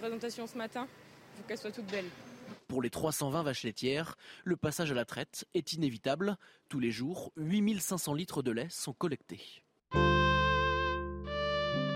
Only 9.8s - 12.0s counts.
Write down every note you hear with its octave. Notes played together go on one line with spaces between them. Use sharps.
D2 D3 G3 F4 A4 C5
D5
D3 G3 C4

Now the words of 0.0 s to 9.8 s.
présentation ce matin. Il faut qu'elles soient toutes belles. Pour les 320 vaches laitières, le passage à la traite est inévitable. Tous les jours, 8500 litres de lait sont collectés.